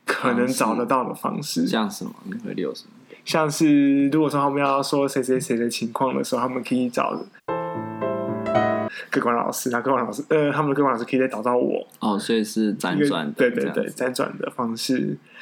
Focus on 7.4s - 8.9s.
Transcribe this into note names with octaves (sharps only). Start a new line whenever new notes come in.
E3 A4 C5
A2
G3 C5 E5
A2
E5
A2 D#5 F#5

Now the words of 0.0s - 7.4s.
可能找得到的方式。像什么？你会留什么？像是如果说他们要说谁谁谁的情况的时候，他们可以找